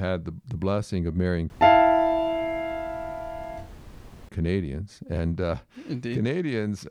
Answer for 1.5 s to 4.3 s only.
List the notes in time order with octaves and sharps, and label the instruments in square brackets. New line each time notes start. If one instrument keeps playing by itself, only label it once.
[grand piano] E4 F5 A5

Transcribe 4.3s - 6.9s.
Canadians, and uh, Canadians